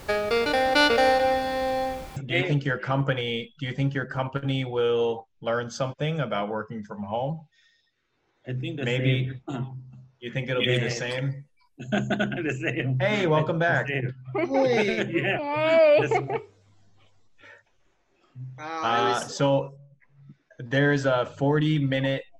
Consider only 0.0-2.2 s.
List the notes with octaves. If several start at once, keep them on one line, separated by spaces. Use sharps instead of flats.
G#3
A#3
D4
C4
D4
A#3
C4
C4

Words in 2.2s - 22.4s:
Do you think your company? Do you think your company will learn something about working from home? I think the Maybe- same. You think it'll be the same? the same. Hey, welcome back. Hey, yeah. Hey. That's- wow, I Uh, so there's a 40 minute